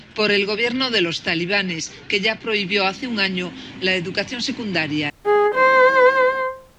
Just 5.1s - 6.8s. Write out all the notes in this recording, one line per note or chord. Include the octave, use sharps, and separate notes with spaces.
G#4
C5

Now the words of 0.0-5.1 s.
por el gobierno de los talibanes, que ya prohibió hace un año la educación secundaria